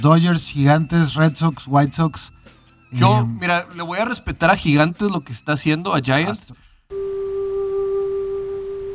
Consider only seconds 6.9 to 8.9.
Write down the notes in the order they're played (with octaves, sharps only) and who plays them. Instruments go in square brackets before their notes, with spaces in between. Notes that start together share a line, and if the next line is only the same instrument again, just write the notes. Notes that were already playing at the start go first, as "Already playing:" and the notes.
Already playing: [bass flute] G4